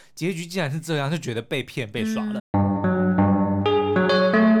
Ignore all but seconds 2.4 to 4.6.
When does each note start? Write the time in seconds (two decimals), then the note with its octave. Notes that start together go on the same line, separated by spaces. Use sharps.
2.54 G2
2.84 F#3
3.18 G2
3.66 G#4
3.96 F#3
4.09 C#5
4.34 A3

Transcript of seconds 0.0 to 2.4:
结局竟然是这样，就觉得被骗、被耍了。